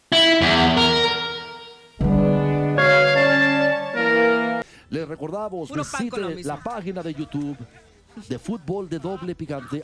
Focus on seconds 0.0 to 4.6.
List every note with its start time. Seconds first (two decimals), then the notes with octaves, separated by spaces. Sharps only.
0.12 E4
0.41 E2
0.77 A#4
2.01 D3 G3 G#3 B3 D4
2.78 B2 C#5 F5
3.16 C#4 D5 A5
3.95 E3 A#3 A#4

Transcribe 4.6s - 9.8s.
les recordamos, Puro visite la página de YouTube de Fútbol de Doble Picante.